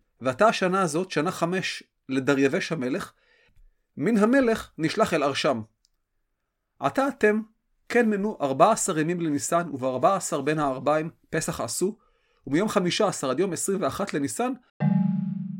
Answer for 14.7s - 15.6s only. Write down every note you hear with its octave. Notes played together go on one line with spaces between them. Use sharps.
D3 D#3 F#3 G#3